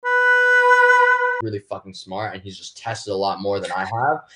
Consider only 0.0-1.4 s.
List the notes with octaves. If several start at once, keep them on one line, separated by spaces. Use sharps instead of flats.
B4